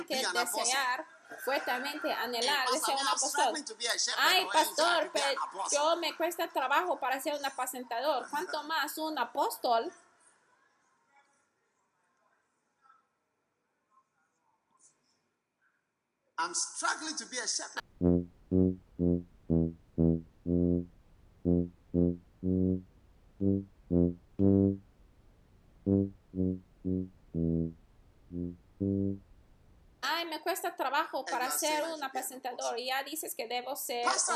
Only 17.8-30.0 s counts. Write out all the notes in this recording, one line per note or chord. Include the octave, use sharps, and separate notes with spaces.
F2
F#2
F2
E2
E2
F2
F2
F2
F#2
G2
F2
G2
G2
F#2
F#2
E2
F2
G2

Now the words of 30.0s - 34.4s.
Ay, me cuesta trabajo para are ser un apacentador. Y ya dices que debo ser Pastor,